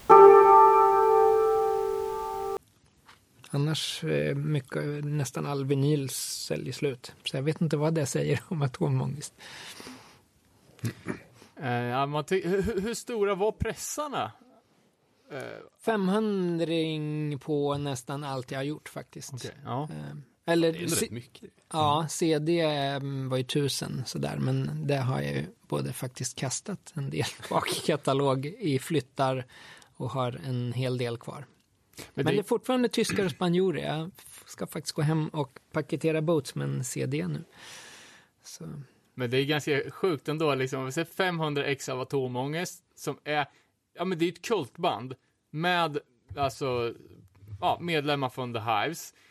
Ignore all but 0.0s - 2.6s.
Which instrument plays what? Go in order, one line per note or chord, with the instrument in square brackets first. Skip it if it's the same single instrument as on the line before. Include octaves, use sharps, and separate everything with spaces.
[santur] G4 A4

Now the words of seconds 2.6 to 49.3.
Annars eh, mycket, nästan all vinyl säljer slut. Så jag vet inte vad det säger om atomångest. Eh, ja, hur, hur stora var pressarna? Eh, 500 på nästan allt jag har gjort faktiskt. okej, ja. Eh, Eller, Det är rätt mycket. ja, CD mm, var ju tusen sådär, men det har jag ju både faktiskt kastat en del bakkatalog i flyttar och har en hel del kvar. Men, Men det, är fortfarande tyskar och spanjorer. Jag ska faktiskt gå hem och paketera Boats med en CD nu. Så, men det är ganska sjukt ändå, liksom. Vi ser 500 ex av Atomångest, som är, ja men det är ett kultband med, alltså, ja, medlemmar från The Hives.